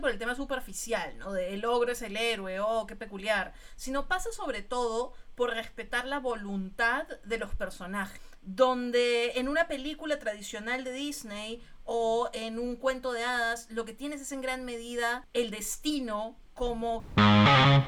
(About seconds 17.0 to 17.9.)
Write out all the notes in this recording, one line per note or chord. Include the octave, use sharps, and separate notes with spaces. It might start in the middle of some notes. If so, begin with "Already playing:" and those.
G#2
C#3
C3
C#3